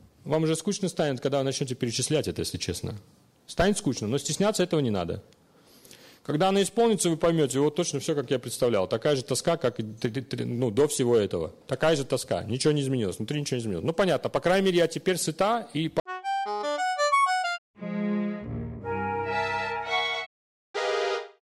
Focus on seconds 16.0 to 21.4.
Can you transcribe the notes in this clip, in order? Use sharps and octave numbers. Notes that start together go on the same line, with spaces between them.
F#4
G5
G#3
D4
F#5
D5
C#6
F#5
F5
F3 G#3
A#1 D#2
C2 G2 A#4 G#5
E5 A5
E5 F#5 C#6
G4 G#4 A#4 B4 D#5 F5